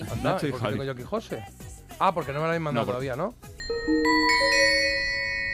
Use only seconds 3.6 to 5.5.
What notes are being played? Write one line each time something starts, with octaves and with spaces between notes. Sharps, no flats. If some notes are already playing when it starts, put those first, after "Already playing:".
Already playing: A#6
A#4
D#4
B5 B6
B5
A#6 C#7
C#5
B6 D#7
C#5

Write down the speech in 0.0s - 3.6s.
anda, Nacho y ¿por qué Javi. tengo yo aquí José? Ah, porque no me lo habéis mandado No, por- todavía, ¿no?